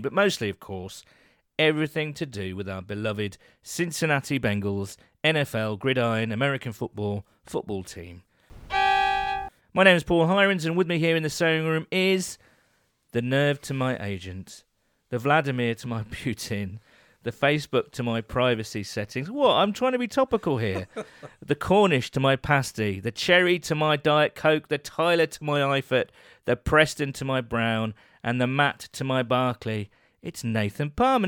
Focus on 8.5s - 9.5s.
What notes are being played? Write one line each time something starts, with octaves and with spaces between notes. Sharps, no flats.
G4 G#5